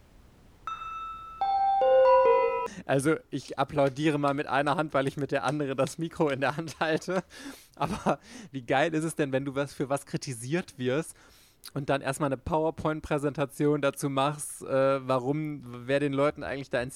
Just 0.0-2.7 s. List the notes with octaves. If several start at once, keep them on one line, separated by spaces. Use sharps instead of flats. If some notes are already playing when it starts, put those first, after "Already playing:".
E6
G5
C5
B5
A#4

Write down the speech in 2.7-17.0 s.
Also ich applaudiere mal mit einer Hand, weil ich mit der anderen das Mikro in der Hand halte. Aber wie geil ist es denn, wenn du was für was kritisiert wirst und dann erstmal eine PowerPoint-Präsentation dazu machst, äh, warum, wer den Leuten eigentlich da ins